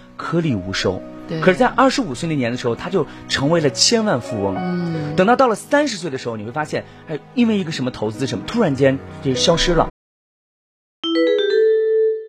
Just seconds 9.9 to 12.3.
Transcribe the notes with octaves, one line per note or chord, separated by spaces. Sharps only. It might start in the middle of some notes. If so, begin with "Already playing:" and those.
E4
B4
G#4
G4
A4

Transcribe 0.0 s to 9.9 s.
颗粒无收。可是，在二十五岁那年的时候，他就成为了千万富翁。嗯，等到到了三十岁的时候，你会发现，哎，因为一个什么投资什么，突然间就消失了。